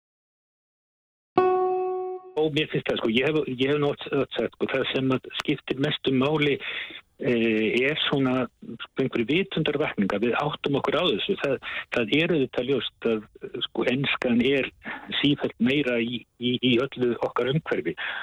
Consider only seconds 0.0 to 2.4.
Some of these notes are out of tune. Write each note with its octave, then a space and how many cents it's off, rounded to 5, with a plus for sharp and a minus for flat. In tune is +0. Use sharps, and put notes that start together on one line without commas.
F#4 +0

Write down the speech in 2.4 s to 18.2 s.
mér finnst það sko, ég hef, ég hef sagt sko, það sem skiptir mestum máli er svona einhverju vitundarvakninga, við áttum okkur á þessu, það, það eru þetta ljóst að sko ennskan er sífælt meira í, í, í öllu okkar umhverfi.